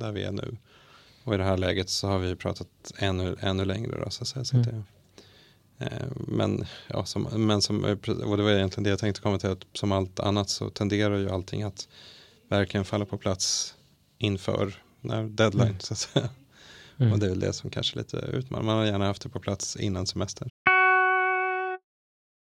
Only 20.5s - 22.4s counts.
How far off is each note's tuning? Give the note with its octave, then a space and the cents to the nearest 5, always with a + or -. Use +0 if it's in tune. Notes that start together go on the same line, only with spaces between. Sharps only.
F#4 +15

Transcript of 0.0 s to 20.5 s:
där vi är nu. Och i det här läget så har vi pratat ännu, ännu längre. Då, så att säga. Så att Mm. det, men, ja, som, men som, och det var egentligen det jag tänkte komma till, att som allt annat så tenderar ju allting att verkligen falla på plats inför när deadline. Mm. Så att säga. Mm. Och det är väl det som kanske är lite utmanande. Man har gärna haft det på plats innan semestern.